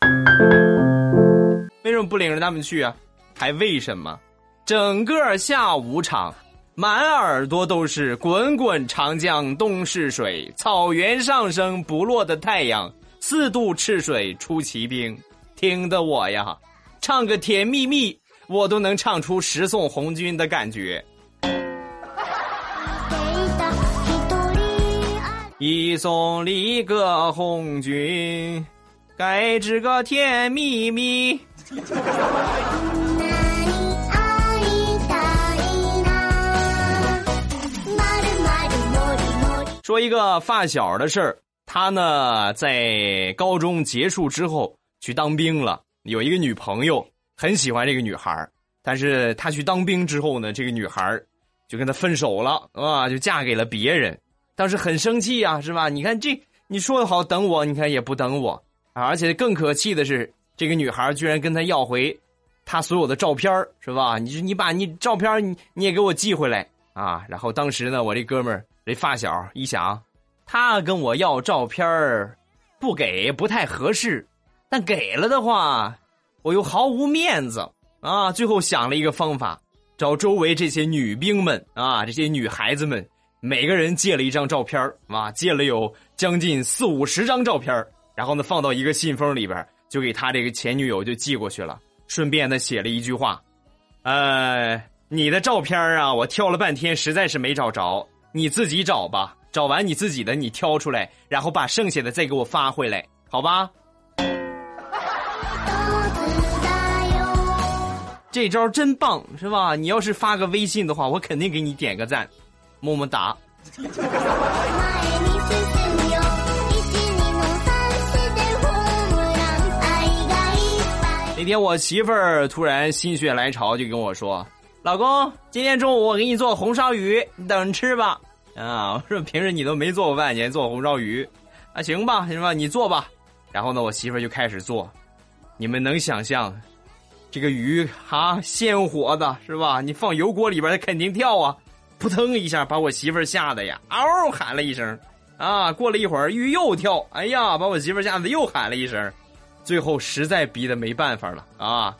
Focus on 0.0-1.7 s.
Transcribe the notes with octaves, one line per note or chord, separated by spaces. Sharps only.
C3 G#6
G6
F3 A3
G#6
C3
F3 A3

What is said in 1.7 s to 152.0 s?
为什么不领着他们去啊？还为什么？整个下午场，满耳朵都是滚滚长江东逝水，草原上升不落的太阳，四渡赤水出奇兵，听得我呀，唱个甜蜜蜜。我都能唱出十送红军的感觉。ていた一人あ一送里个红军，该知个甜蜜蜜。说一个发小的事儿，他呢在高中结束之后去当兵了，有一个女朋友，很喜欢这个女孩但是他去当兵之后呢，这个女孩就跟他分手了啊，就嫁给了别人。当时很生气呀、是吧？你看这，你说好等我，你看也不等我啊！而且更可气的是，这个女孩居然跟他要回他所有的照片是吧？你你把你照片你你也给我寄回来啊。然后当时呢，我这哥们儿这发小一想，他跟我要照片儿，不给不太合适，但给了的话，我又毫无面子啊。最后想了一个方法，找周围这些女兵们啊，这些女孩子们，每个人借了一张照片啊，借了有将近四五十张照片然后呢放到一个信封里边，就给他这个前女友就寄过去了。顺便呢写了一句话，呃，你的照片啊，我挑了半天，实在是没找着，你自己找吧，找完你自己的你挑出来，然后把剩下的再给我发回来，好吧？这招真棒，是吧？你要是发个微信的话，我肯定给你点个赞，么么哒。前に進むよ一二の三四でホームラン愛がいっぱい那天我媳妇儿突然心血来潮，就跟我说：“老公，今天中午我给你做红烧鱼，你等着吃吧。”啊，我说平时你都没做过饭，你还做红烧鱼，啊，行吧，行吧，你做吧。然后呢，我媳妇就开始做，你们能想象，这个鱼哈鲜活的是吧？你放油锅里边，它肯定跳啊，扑腾一下把我媳妇吓得呀，嗷喊了一声。啊，过了一会儿鱼又跳，哎呀，把我媳妇吓得又喊了一声。最后实在逼得没办法了啊！